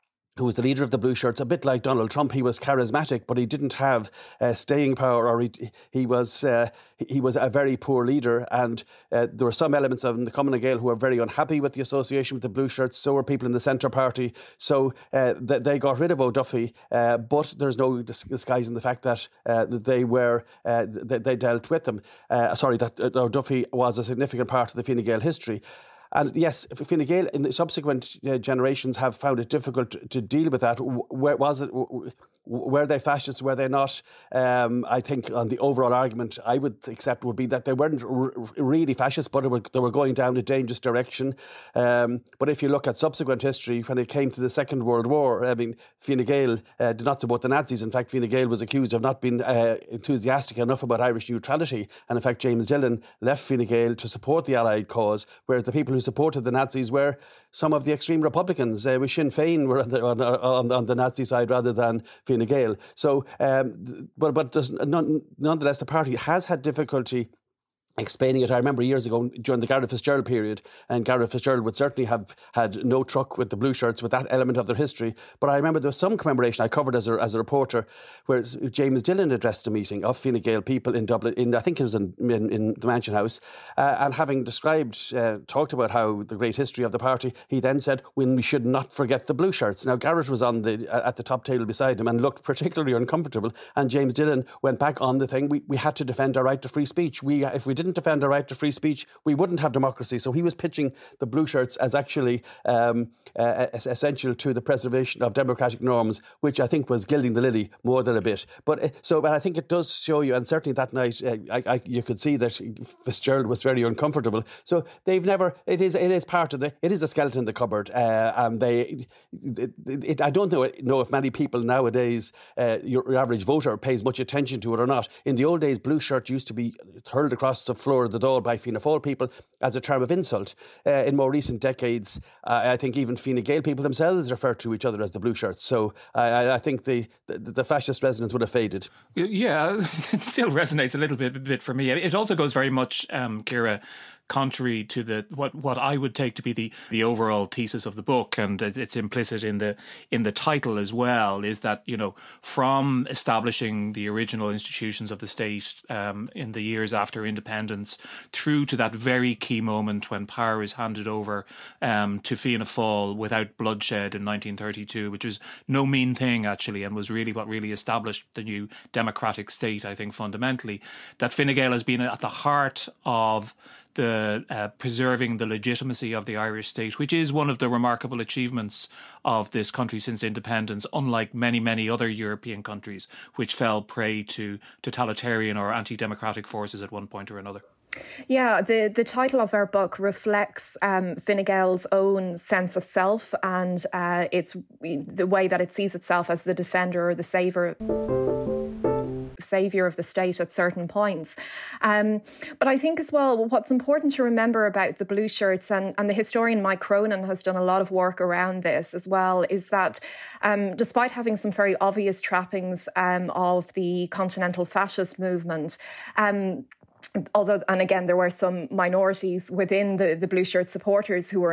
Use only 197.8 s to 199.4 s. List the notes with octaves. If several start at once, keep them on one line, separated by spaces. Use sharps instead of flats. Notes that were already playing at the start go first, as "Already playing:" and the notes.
Already playing: A3
A4 D5
C3 G4 C5
A4 D5
A3 G4 C5
C3 A4 D5
G4